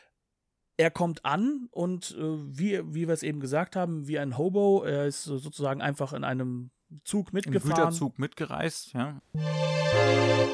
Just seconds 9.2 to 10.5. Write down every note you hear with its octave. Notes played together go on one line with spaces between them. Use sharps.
D#3 C5 D5 A5
A2 C#4 F4 G#4